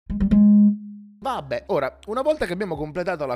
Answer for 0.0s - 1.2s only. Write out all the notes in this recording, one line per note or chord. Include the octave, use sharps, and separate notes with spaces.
G#3
G3
G#3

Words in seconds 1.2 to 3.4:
vabbè, ora, una volta che abbiamo completato la